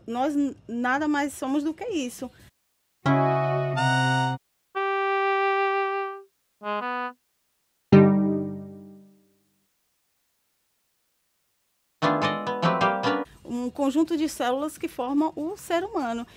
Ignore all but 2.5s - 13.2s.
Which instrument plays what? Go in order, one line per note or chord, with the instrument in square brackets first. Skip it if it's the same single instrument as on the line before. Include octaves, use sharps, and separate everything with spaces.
[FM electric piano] C#3 [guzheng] C#4 E4 [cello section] F#4 D#5
[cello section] C3 [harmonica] F#5 A#5
[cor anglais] G4
G#3
B3
[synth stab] G2 D3 G3 D#4 G4
[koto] D#3 A3 B3 D4 F4 G#4
G#3 A4 D5 D#5
B3
F3 F#3 A3 C4 G4 B4
G3 A#3 G4 F5
A#3 B3 C#4 D4 A#4 B4